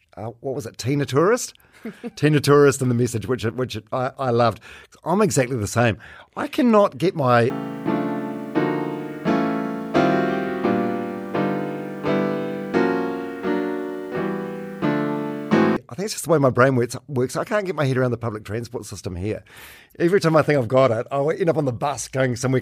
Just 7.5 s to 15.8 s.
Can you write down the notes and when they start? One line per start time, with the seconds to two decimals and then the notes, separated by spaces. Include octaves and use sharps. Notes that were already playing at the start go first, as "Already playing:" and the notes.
Already playing: C#3 E3 A3 G4
7.86 C#3 F3 A3 D4
8.55 D3 F3 A#3 D#4 F#4
9.25 E3 A3 C#4 F4
9.94 D#3 G3 C4 E4 F4
10.11 F#4
10.30 G4
10.46 F#4
10.64 A#2 G3 B3 D4 F4
11.34 D3 G3 B3 D#4 F4
12.04 D3 G3 B3 E4
12.74 F3 A#3 C#4 F#4
13.43 F#3 A#3 D4
14.12 E3 G3 B3 F#4
14.82 D3 F3 A3 D4
15.51 A2 E3 G#3 C4 F#4